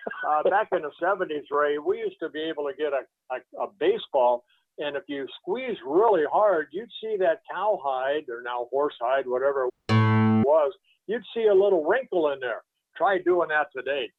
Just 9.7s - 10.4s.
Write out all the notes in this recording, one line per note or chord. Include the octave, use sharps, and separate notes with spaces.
A2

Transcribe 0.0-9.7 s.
uh, back in the 70s, Ray, we used to be able to get a, a, a baseball– and if you squeeze really hard, you'd see that cowhide or now horsehide, whatever it